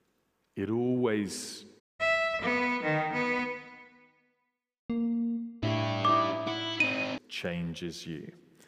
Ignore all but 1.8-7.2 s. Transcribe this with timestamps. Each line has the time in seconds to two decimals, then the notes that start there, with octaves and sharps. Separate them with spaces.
2.00 E5
2.41 B3
2.83 D#3
3.12 B3
4.90 A#3
5.63 A2 D4 E4 G4 C#5
6.05 D#4 E4 D6
6.47 E4 F#5
6.80 C4 D#4 D#7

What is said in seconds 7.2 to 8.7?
changes you.